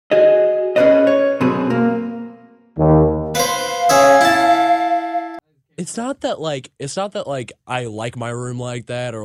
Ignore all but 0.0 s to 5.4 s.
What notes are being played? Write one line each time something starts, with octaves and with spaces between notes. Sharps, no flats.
F#4 G#4 D#5
C#4 G#4 A4 B4 D5 D#5
C#5
F#2 B2 C4 F#4 G#4 B4
A#3
D#2
B4 C5 F5
C#4 G#4 E5
E4 A5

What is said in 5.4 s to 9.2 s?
it's not that like it's not that like I like my room like that or